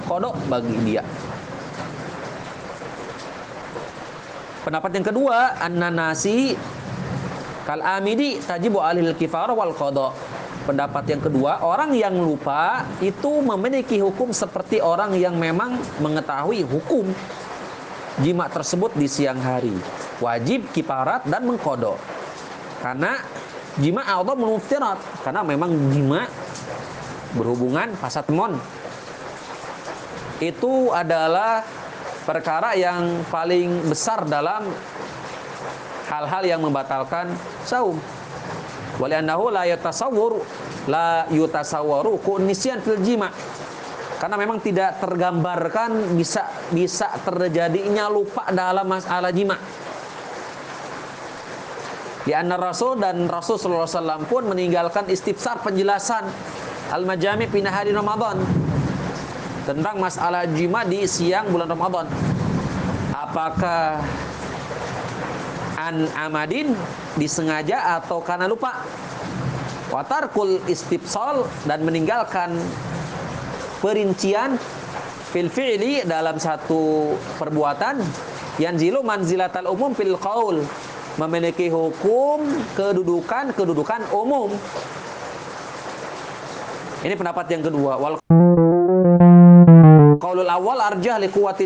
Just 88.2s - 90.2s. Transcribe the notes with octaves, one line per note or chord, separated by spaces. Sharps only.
E3
F3
E3
F3
F#3
F3
F3
E3
D#3
D3